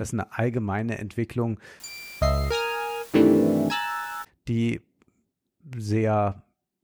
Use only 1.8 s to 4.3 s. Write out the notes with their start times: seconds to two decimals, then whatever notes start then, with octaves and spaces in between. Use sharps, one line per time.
1.84 D7
2.21 C#2 D#5 E5 C7
2.50 A#4 G#5 D#6 F6
3.14 G2 C3 D#3 E3 A3 D4
3.70 G#5 A#5 E6 F#6 A6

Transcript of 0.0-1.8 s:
Das ist eine allgemeine Entwicklung,